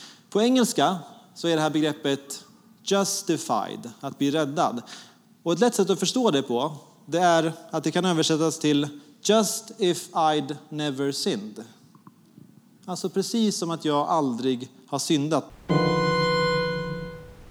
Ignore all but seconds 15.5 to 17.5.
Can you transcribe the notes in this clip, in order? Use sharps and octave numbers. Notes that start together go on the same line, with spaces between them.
D3 D#3 F3 B4 C6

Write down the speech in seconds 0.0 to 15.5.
På engelska så är det här begreppet justified, att bli räddad. Och ett lätt sätt att förstå det på, det är att det kan översättas till just if I'd never sinned. Alltså precis som att jag aldrig har syndat.